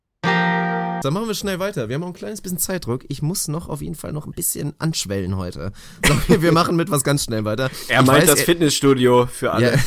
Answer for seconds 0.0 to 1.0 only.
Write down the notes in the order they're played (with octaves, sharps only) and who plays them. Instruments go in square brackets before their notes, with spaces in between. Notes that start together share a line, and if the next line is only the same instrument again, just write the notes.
[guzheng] F3 A#3 G4 A#4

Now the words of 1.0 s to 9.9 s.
Dann machen wir schnell weiter. Wir haben auch ein kleines bisschen Zeitdruck. Ich muss noch auf jeden Fall noch ein bisschen anschwellen heute. So, wir- machen mit was ganz schnell weiter. Er Ich meint weiß, das Fitnessstudio für alle, Ja.